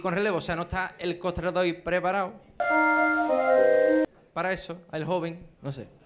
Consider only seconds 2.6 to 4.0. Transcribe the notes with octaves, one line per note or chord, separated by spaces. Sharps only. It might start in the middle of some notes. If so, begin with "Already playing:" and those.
Already playing: D5 F5
D#4
D#4
C4 D#5
F5
C5 D#5
G2
D#4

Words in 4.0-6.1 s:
para eso, el joven, no sé.